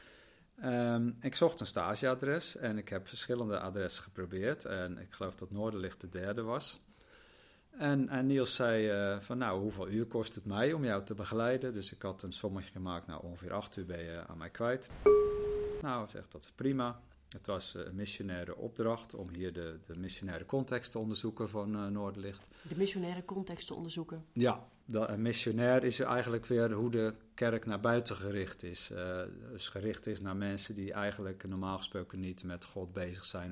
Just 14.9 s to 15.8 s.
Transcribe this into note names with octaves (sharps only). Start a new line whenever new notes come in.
G#4